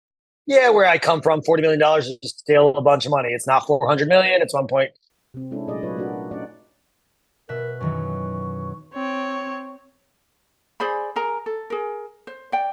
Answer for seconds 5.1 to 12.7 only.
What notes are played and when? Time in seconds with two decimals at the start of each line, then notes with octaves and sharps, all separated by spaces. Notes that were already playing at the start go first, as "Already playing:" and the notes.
5.34 C3 C4
5.51 G#3 C#4 D4 E4 A4
5.68 A#2 F#3 A3 G#4 D5 D#5
5.83 F#3 A#3 F4 B4 C#5
5.97 A3 A#3 D4 D#4 F#4 D5
6.31 A3 C#4 D#4 D5 F#5
7.49 B2 A#4 E5 F#6
7.80 F#2 D#3 E3 C#6
8.94 C4 C#5
10.80 G#4 C5 D5 B5
11.16 G#4 A#4 A#5
11.46 A4
11.70 G#4 A#4
12.27 C5
12.52 D5 G5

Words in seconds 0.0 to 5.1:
Yeah, where I come from, forty million dollars is still a bunch of money. It's not four hundred million; it's one point